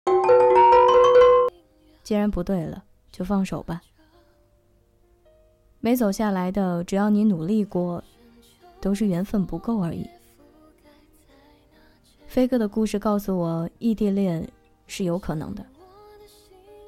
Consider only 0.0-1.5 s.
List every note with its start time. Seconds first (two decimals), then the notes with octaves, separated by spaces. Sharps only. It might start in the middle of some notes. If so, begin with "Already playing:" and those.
0.07 F#4 G5
0.24 B4 A5
0.40 A5
0.50 F#4
0.55 A#5
0.72 B4 B5
0.88 C6
0.94 B4
1.04 C#6
1.15 B4
1.21 C6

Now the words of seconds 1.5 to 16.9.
既然不对了，就放手吧。没走下来的，只要你努力过，都是缘分不够而已。飞哥的故事告诉我，异地恋是有可能的。